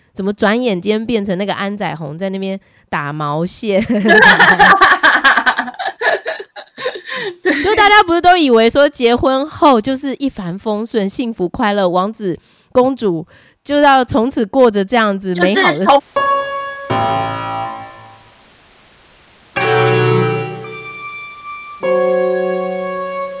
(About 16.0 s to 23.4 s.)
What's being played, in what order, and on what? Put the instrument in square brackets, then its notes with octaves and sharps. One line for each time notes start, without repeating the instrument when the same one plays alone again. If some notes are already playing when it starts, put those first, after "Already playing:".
[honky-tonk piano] C#5
A1
[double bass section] B2 D#3 F#3 [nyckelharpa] E4 A4 [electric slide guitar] F#4 C#5 [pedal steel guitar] G4
[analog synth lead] D6
[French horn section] F#3 F#4 [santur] C5 [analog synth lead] C#5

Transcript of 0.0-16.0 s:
怎么转眼间变成那个安宰红在那边打毛线？就大家不是都以为说结婚后就是一帆风顺、幸福快乐，王子。公主就要从此过着这样子美好的生活。